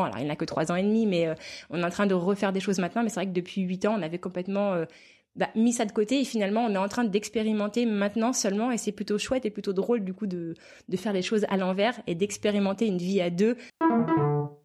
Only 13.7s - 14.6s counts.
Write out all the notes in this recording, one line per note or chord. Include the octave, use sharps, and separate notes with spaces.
E4
A#3
E3
E4
D3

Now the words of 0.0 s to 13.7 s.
Alors il n'a que trois ans et demi, mais euh, on est en train de refaire des choses maintenant mais c'est vrai que depuis huit ans, on avait complètement euh, bah, mis ça de côté et finalement on est en train d'expérimenter maintenant seulement et c'est plutôt chouette et plutôt drôle du coup de, de faire les choses à l'envers et d'expérimenter une vie à deux.